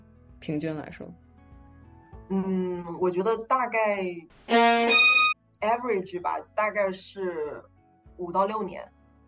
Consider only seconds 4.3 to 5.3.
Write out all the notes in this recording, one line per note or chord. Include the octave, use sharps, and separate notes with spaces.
A#3
D#6